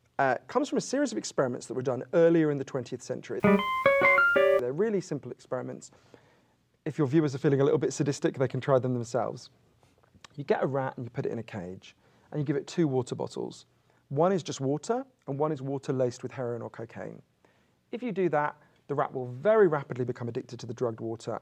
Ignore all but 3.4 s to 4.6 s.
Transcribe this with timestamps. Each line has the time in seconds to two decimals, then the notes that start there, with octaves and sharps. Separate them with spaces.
3.44 G3 G#3
3.59 C6
3.86 C#5
4.01 F#4 C#5 C6
4.18 F6
4.36 G4 C#5 D5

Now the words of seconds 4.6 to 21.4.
They're really simple experiments. If your viewers are feeling a little bit sadistic, they can try them themselves. You get a rat and you put it in a cage, and you give it two water bottles. One is just water, and one is water laced with heroin or cocaine. If you do that, the rat will very rapidly become addicted to the drugged water